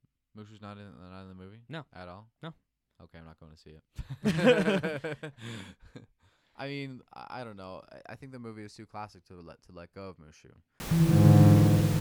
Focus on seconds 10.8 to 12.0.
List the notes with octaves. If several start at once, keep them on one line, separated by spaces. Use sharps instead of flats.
E3
D#3
G#2 D3
D3
E3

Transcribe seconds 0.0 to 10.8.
Mushu's not in not in the movie. No. at all. No. Okay, I'm not going to see it. I mean, I, don't know. I, I think the movie is too classic to let to let go of Mushu.